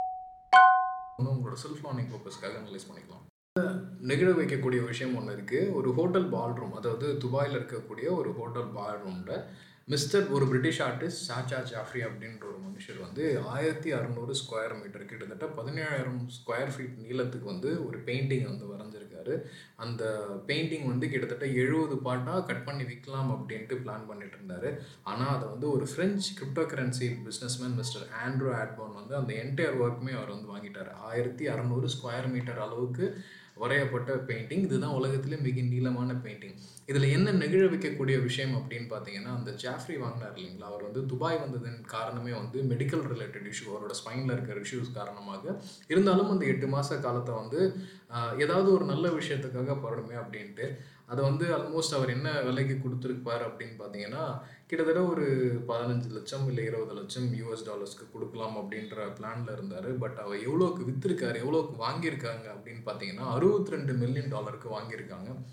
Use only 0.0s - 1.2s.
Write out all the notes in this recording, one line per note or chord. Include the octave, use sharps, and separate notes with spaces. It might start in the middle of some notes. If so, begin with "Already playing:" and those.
Already playing: F#5
F#5 C6 F#6